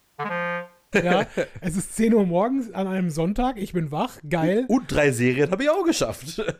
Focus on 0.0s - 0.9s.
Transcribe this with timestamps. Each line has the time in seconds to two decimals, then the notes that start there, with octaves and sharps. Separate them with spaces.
0.19 D3
0.24 G#3
0.30 F3